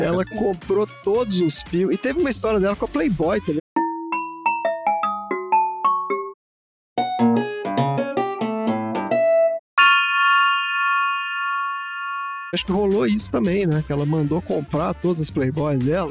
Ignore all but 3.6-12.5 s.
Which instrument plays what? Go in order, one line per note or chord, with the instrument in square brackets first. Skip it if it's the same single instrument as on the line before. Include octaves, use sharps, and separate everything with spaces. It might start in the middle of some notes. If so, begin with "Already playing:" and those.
[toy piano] E4
B5
A#5
E5
G#5
D#6
F#4
A5
C#6
G4
[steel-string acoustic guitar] F#5
A#2
G#4
G2
C#3
C#4
G4
A3
A2
G2
E5
[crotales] C#6 F6 A6 D#7 F7